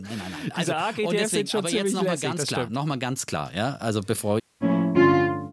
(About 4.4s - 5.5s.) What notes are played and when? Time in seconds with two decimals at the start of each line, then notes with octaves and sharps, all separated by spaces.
4.60 A2 F3 A#3 C#4 E4
4.95 G2 D3 A3 C#4 F4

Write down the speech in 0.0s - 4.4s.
Nein, nein, nein. Also, ARC-ETFs sind schon aber jetzt nochmal ganz klar, nochmal ganz klar, ja, also bevor